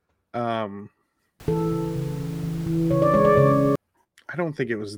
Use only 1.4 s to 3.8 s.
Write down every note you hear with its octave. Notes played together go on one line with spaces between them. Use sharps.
E3 A4
C#3
C#3
E3
E3
E3
C#3 C#5
D5
G#3 C#5
D5
C#3 C#5